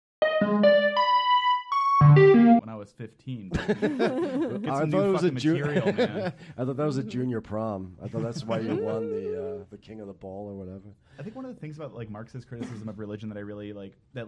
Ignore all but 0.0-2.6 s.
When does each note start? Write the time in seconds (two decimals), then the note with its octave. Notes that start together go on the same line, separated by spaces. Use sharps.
0.22 D#5
0.41 G#3
0.63 D5
0.97 B5
1.72 C#6
2.01 D3
2.16 G4
2.34 A#3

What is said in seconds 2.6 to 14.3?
when I was 15. I thought it was a ju- material, man. I thought that was a junior prom. I thought that's why you won the uh, the king of the ball or whatever. I think one of the things about like Marxist criticism of religion that I really like that